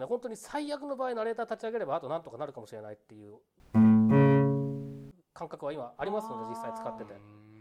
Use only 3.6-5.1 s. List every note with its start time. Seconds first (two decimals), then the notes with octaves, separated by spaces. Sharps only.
3.74 A2
4.10 C#3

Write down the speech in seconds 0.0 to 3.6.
本当に最悪の場合ナレーター立ち上げればあとなんとかなるかもしれないっていう